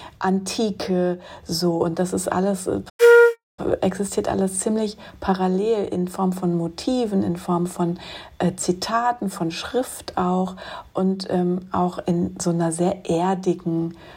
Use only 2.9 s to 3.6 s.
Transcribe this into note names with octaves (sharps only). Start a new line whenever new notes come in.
A#4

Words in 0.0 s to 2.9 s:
Antike, so. Und das ist alles,